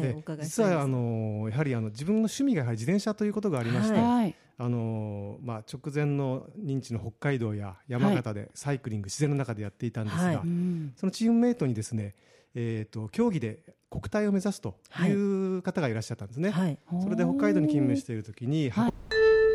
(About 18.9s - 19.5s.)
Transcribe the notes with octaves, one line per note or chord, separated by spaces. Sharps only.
A4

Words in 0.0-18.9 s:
えお伺いしたいです。実はあのやはりあの自分の趣味がやはり自転車ということがありまして、はい。あのまあ、直前の認知の北海道や山形でサイクリング、自然の中でやっていたんですが、はい。うんそのチームメイトにですね、えー、と競技で国体を目指すという方がいらっしゃったんですね。はい。それで北海道に勤務している時にはい。